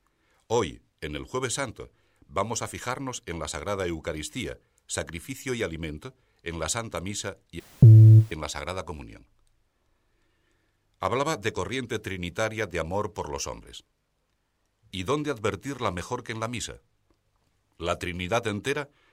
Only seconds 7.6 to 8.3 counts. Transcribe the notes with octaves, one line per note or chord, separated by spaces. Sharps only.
A2